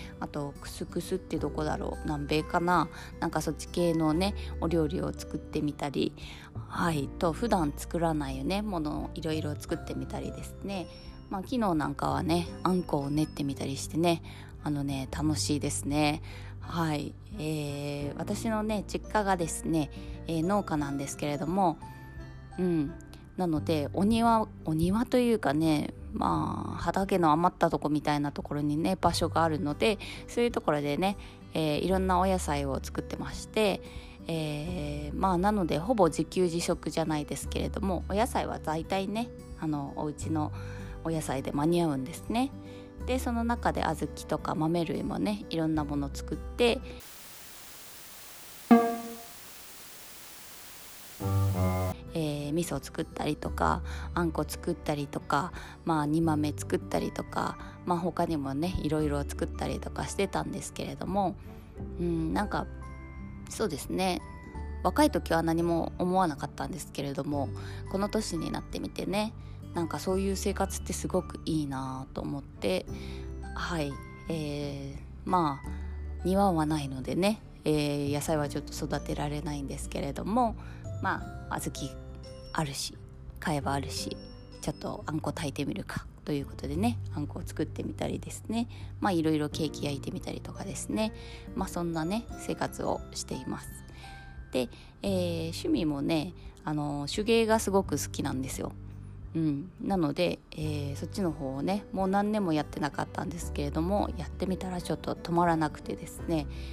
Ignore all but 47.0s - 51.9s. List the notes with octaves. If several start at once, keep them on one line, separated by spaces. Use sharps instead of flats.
A#3
G2
F#2